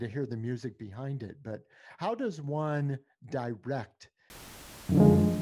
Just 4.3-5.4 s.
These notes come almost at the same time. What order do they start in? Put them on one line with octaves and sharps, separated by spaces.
F#2 D#3 D3 F3 G#3